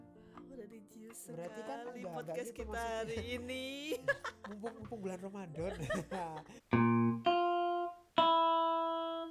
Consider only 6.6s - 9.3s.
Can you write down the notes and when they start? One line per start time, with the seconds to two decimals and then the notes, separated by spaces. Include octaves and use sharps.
6.73 A#2
7.26 F4
8.18 E4